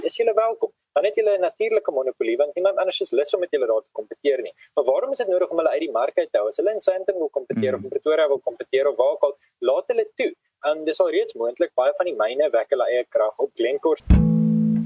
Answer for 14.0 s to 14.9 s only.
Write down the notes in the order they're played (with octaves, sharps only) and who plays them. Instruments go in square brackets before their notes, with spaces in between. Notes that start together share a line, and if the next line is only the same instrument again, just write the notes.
[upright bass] E3 A3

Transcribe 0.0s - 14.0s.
is julle welkom. Dan het julle 'n natuurlike monopolie want niemand anders is lus om met julle daar te kompeteer nie. Maar waarom is dit nodig om hulle uit die mark uit te hou? As hulle in Sandton wil kompeteer hmm. of in Pretoria wil kompeteer of waar ook al, laat hulle toe. En dis al reeds moontlik baie van die myne wek hulle eie krag op Glencore